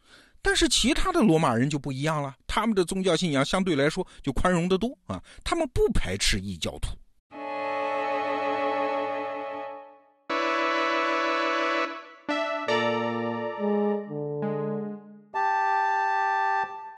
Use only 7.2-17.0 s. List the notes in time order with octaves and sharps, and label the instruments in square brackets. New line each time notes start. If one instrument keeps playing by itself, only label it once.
[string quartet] D4 A4 C#5 D#5 E5 G#5
[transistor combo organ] D4 E4 B4 C#5
[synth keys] D4 E5
[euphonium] A#2 [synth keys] A4 D5 A#5
[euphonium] G#3
D3
[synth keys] G#3
[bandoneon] G4 A5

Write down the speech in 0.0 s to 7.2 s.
但是其他的罗马人就不一样了，他们的宗教信仰相对来说就宽容得多啊，他们不排斥异教徒，